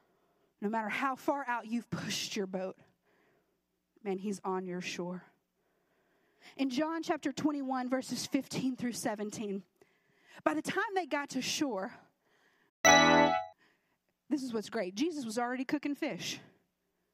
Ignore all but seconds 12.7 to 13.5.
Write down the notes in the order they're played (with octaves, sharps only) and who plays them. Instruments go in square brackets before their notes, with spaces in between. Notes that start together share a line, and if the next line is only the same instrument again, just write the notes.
[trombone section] E2 D4 [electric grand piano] E5 F#5 G#5 [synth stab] B6